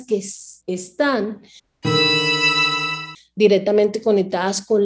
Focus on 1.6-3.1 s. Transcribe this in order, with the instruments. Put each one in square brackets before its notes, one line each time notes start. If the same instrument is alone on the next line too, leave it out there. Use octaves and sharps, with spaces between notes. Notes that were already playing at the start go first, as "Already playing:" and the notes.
[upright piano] D3 D#3 [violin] B5 E6